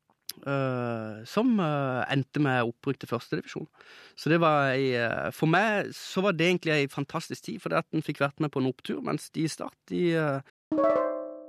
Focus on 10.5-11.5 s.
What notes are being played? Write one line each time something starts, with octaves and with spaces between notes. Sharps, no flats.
D#4
C#5
E5
D5
C5